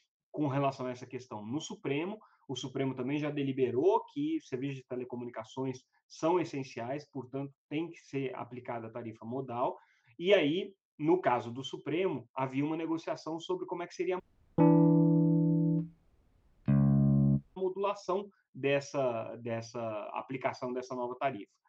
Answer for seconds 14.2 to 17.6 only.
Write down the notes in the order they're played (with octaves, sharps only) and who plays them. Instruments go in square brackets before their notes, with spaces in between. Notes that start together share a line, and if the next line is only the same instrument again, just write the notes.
[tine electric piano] E3 D4
[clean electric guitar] C#2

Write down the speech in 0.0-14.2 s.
com relação a essa questão no Supremo. O Supremo também já deliberou que serviços de telecomunicações são essenciais, portanto, tem que ser aplicada a tarifa modal. E aí no caso do Supremo, havia uma negociação sobre como é que seria a